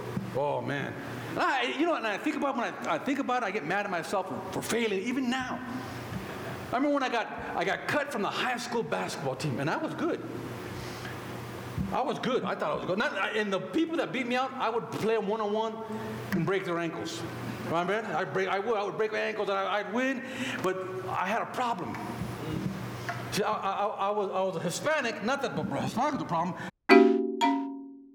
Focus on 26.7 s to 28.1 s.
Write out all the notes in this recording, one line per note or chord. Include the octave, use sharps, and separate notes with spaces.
A#3 C#4 D#4 F#4 G4 F5
C#4 F5 A#5